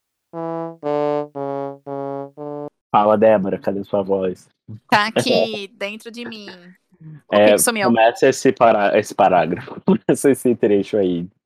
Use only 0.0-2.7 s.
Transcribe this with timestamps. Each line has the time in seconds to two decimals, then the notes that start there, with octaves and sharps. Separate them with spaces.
0.34 E3
0.84 D3
1.35 C#3
1.87 C#3
2.38 D3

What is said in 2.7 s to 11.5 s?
Fala, Débora, cadê sua voz? Tá aqui dentro de mim. É, sumiu? começa esse, pará esse parágrafo, começa esse trecho aí.